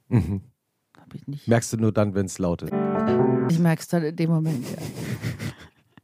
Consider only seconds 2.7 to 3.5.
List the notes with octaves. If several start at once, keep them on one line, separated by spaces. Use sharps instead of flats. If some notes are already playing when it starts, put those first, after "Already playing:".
Already playing: D3 G3 A3
A3
B2
C3